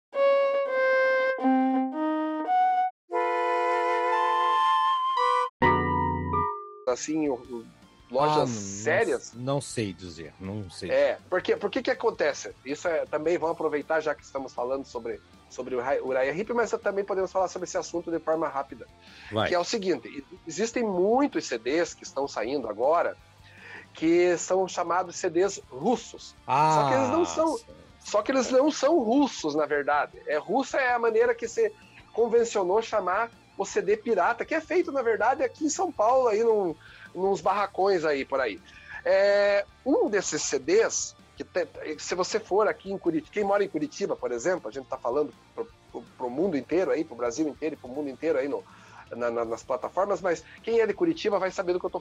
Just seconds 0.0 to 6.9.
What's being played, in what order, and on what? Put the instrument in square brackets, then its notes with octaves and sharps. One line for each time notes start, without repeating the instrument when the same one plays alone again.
[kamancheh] C#5
C5
C4
D#4
F#5
[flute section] F4 A4 B4
[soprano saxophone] A5 [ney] C6
[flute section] B4 C#6 D6 [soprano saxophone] B5
[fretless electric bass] F2 D3 B3 [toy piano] F#4 G#4 [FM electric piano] A#5 B5
[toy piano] G#4